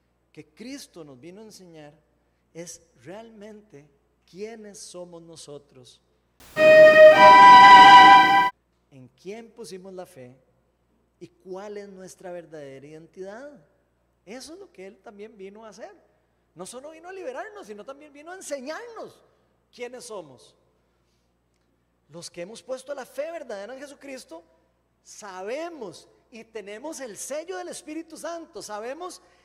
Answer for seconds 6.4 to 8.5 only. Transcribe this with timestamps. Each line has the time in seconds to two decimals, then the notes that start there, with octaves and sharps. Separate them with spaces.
6.58 D#5
7.15 G5 B5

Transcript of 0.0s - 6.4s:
que Cristo nos vino a enseñar es realmente quiénes somos nosotros,